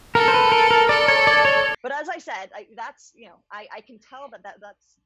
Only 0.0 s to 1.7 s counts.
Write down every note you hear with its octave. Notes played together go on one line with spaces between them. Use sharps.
A4 A#4
C5
B4
A#4
A#4
A4 D5
C#5
D5
C#5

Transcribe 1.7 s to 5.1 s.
But as I said, I, that's you know I, I can tell that, that that's